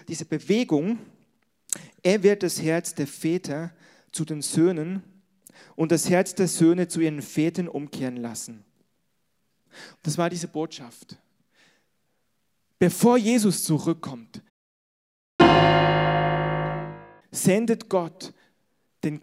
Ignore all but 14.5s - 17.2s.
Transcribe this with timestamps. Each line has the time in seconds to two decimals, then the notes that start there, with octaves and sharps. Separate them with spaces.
15.40 G#1 F4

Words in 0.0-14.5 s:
diese Bewegung, er wird das Herz der Väter zu den Söhnen und das Herz der Söhne zu ihren Vätern umkehren lassen. Das war diese Botschaft. Bevor Jesus zurückkommt,